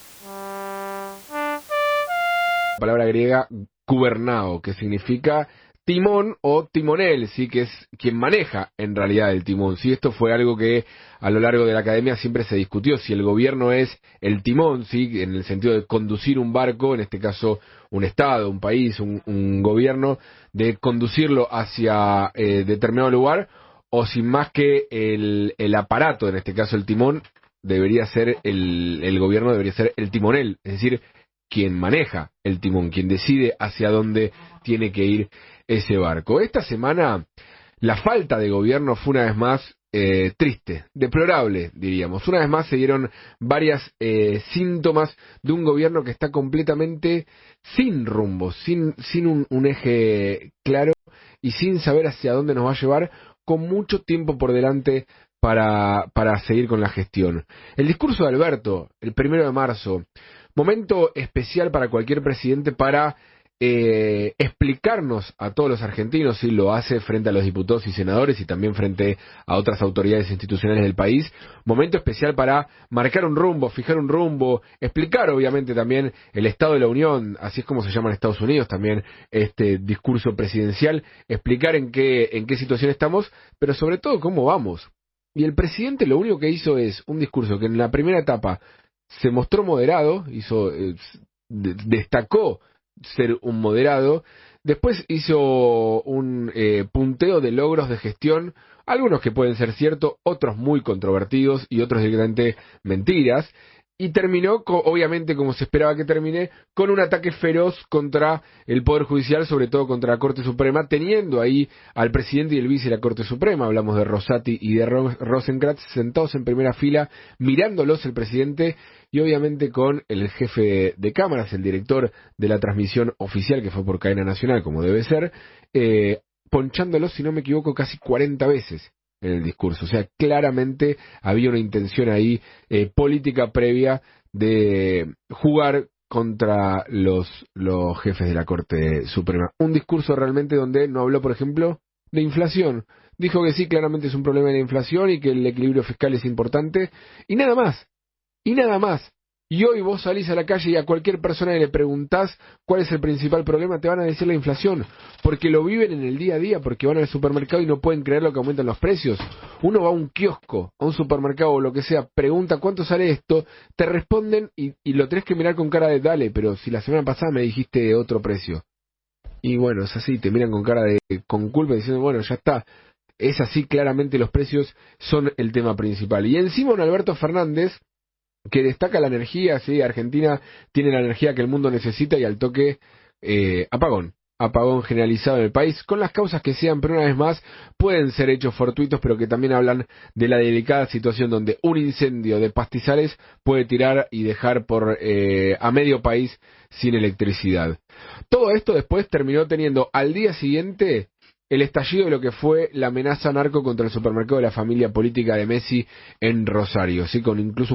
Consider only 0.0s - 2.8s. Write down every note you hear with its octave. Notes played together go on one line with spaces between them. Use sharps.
G3
D4
D5
F5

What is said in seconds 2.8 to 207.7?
palabra griega gubernao, que significa timón o timonel, sí, que es quien maneja en realidad el timón. Sí, esto fue algo que a lo largo de la academia siempre se discutió, si el gobierno es el timón, sí, en el sentido de conducir un barco, en este caso un estado, un país, un, un gobierno, de conducirlo hacia eh, determinado lugar, o sin más que el, el aparato, en este caso el timón, debería ser el, el gobierno debería ser el timonel, es decir, quien maneja el timón, quien decide hacia dónde tiene que ir ese barco. Esta semana la falta de gobierno fue una vez más eh, triste, deplorable, diríamos. Una vez más se dieron varias eh, síntomas de un gobierno que está completamente sin rumbo, sin, sin un, un eje claro y sin saber hacia dónde nos va a llevar, con mucho tiempo por delante para, para seguir con la gestión. El discurso de Alberto, el primero de marzo, momento especial para cualquier presidente para eh, explicarnos a todos los argentinos, si lo hace frente a los diputados y senadores y también frente a otras autoridades institucionales del país, momento especial para marcar un rumbo, fijar un rumbo, explicar obviamente también el Estado de la Unión, así es como se llama en Estados Unidos también este discurso presidencial, explicar en qué, en qué situación estamos, pero sobre todo cómo vamos. Y el presidente lo único que hizo es un discurso que en la primera etapa se mostró moderado, hizo, eh, destacó ser un moderado. Después hizo un eh, punteo de logros de gestión, algunos que pueden ser ciertos, otros muy controvertidos y otros directamente mentiras y terminó, obviamente como se esperaba que termine, con un ataque feroz contra el Poder Judicial, sobre todo contra la Corte Suprema, teniendo ahí al presidente y el vice de la Corte Suprema, hablamos de Rosati y de Rosenkratz, sentados en primera fila, mirándolos el presidente y obviamente con el jefe de cámaras, el director de la transmisión oficial, que fue por cadena nacional, como debe ser, eh, ponchándolos, si no me equivoco, casi 40 veces en el discurso. O sea, claramente había una intención ahí eh, política previa de jugar contra los, los jefes de la Corte Suprema. Un discurso realmente donde no habló, por ejemplo, de inflación. Dijo que sí, claramente es un problema de la inflación y que el equilibrio fiscal es importante. Y nada más. Y nada más. Y hoy vos salís a la calle y a cualquier persona le preguntás cuál es el principal problema, te van a decir la inflación, porque lo viven en el día a día, porque van al supermercado y no pueden creer lo que aumentan los precios. Uno va a un kiosco, a un supermercado o lo que sea, pregunta cuánto sale esto, te responden y, y lo tenés que mirar con cara de dale, pero si la semana pasada me dijiste otro precio. Y bueno, es así, te miran con cara de con culpa diciendo, bueno, ya está. Es así, claramente los precios son el tema principal. Y encima un Alberto Fernández que destaca la energía, sí, Argentina tiene la energía que el mundo necesita y al toque eh, apagón, apagón generalizado en el país, con las causas que sean, pero una vez más pueden ser hechos fortuitos, pero que también hablan de la delicada situación donde un incendio de pastizales puede tirar y dejar por eh, a medio país sin electricidad. Todo esto después terminó teniendo al día siguiente el estallido de lo que fue la amenaza narco contra el supermercado de la familia política de Messi en Rosario, ¿sí? con incluso